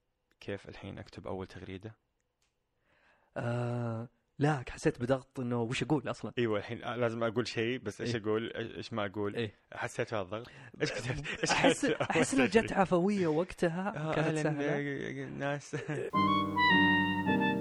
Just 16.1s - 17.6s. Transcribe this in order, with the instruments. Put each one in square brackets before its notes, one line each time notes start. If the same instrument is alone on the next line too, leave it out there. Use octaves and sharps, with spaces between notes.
[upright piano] G2 D#3 G3 [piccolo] C6
[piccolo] C#6
B5
[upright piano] G2 D3 F#3 [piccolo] A#5
[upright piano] C3 D#3 G3 A#3 [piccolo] A5
[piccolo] A5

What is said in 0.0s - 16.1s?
كيف الحين أكتب أول تغريدة؟ آه لا حسيت بضغط إنه وش أقول أصلا إيوه الحين لازم أقول شيء بس إيش إيه. أقول إيش ما أقول إيه. حسيت بهذا الضغط إيش كتبت إيش احس؟ أحس انها جت عفوية وقتها آه، كانت سهلة آه، ناس